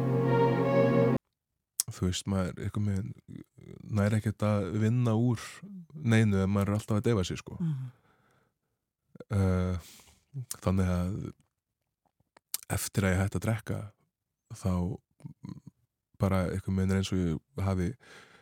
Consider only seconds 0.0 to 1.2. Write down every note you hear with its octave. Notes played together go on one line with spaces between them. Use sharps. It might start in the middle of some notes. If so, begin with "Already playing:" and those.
Already playing: C3 F3 A#3 C#4
A#4
C#5